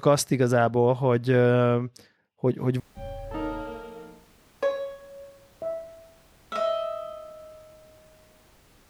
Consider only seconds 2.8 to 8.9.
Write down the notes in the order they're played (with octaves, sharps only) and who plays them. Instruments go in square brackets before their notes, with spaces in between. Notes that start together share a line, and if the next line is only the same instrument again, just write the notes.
[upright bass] D#1 F#2 [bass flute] C#5 [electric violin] G5
[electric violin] A#3 A#4 [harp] D#4 A4
[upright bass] F3
[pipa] C#5
[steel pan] E5
[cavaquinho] D#5 E5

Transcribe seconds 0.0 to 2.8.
azt igazából, hogy hogy, hogy